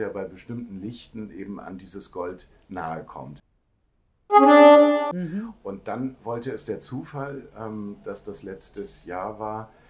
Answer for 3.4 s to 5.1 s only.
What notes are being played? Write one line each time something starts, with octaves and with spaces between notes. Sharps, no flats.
G#4
C#4
D4